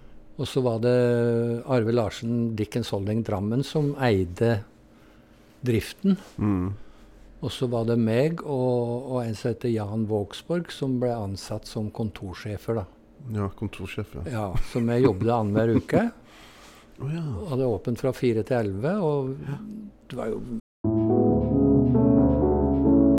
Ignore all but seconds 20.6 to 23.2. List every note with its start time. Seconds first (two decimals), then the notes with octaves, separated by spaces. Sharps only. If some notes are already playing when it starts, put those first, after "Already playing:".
20.84 A2
21.07 G#3 B3 F#4
21.29 D2
21.51 C#3 G#3
21.73 B2
21.94 A3 C#4
22.17 D2
22.38 D3 G#3 D4 F#4
22.61 C#3
22.84 E3 A3 C#4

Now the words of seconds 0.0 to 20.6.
Og så var det Arve Larsen, Dickens Holding Drammen, som eide driften. Mm. Og så var det meg og, og en som heter Jan Vågsborg, som ble ansatt som kontorsjefer. da. ja, kontorsjef, ja. Ja, Så vi jobbet annenhver uke. oh, ja. Hadde åpent fra fire til elleve. Og det var jo,